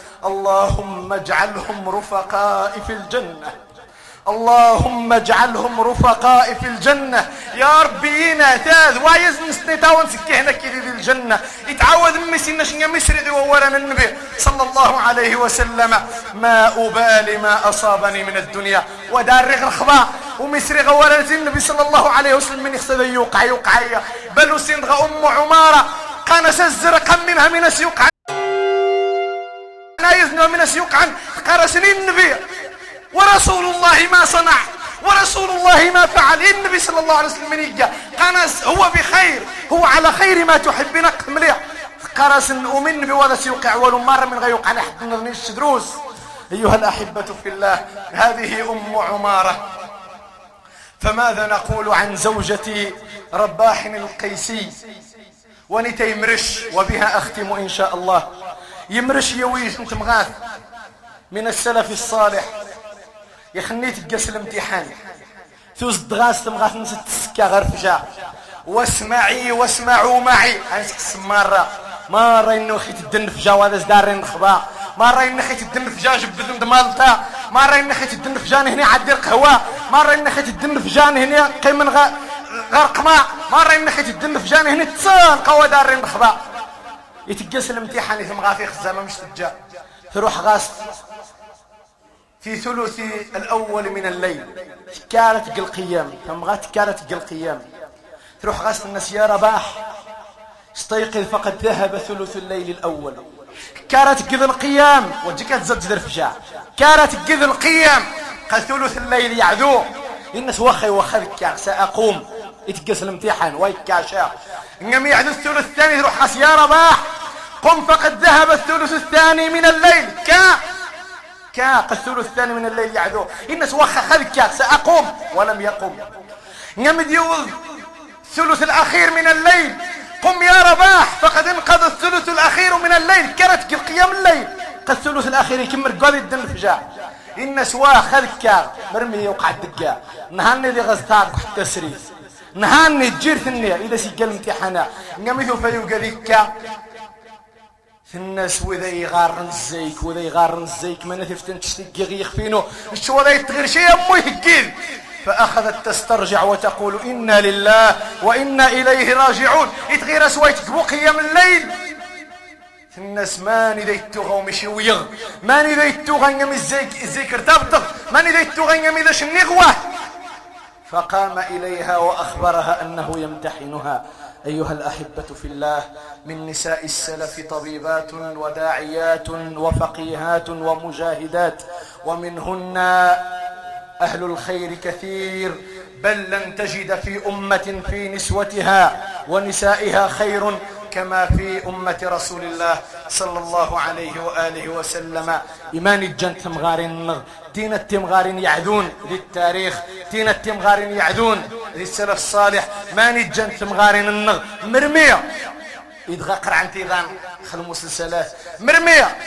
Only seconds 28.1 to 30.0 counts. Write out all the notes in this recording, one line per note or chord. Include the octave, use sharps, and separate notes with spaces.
G4 B4 F5 G#5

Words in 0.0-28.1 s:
اللهم اجعلهم رفقاء في الجنة. اللهم اجعلهم رفقاء في الجنة. يا ربي تاذ. وايز نسني تاون سكيهنا كذي ذي الجنة. يتعود ميسي نشنيا مصري ذي وورنا النبي صلى الله عليه وسلم. ما أبالي ما أصابني من الدنيا. ودار رغر خبا ومصري غورت النبي صلى الله عليه وسلم. من يخسد يوقع يوقع بل سندغ أم عمارة. قانا سزر قم منها من سيوقع.